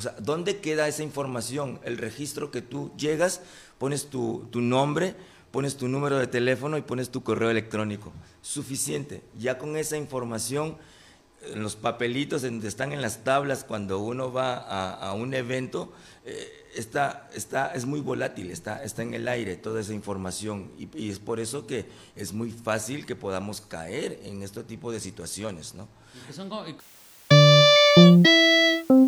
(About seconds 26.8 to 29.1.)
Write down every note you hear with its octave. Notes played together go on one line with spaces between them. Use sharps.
D3 D5
C#7
F3
E4 E5
C4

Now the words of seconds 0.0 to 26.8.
O sea, ¿dónde queda esa información? El registro que tú llegas, pones tu, tu nombre, pones tu número de teléfono y pones tu correo electrónico. Suficiente. Ya con esa información, en los papelitos donde están en las tablas cuando uno va a, un evento, eh, está, está, es muy volátil, está, está en el aire toda esa información y, es por eso que es muy fácil que podamos caer en este tipo de situaciones. ¿no? Son,